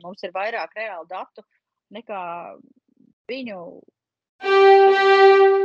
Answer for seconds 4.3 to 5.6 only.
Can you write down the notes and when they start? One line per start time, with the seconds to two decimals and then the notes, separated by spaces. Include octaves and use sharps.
4.44 G4
4.90 G4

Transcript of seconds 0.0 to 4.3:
Mums ir vairāk reālu datu nekā viņu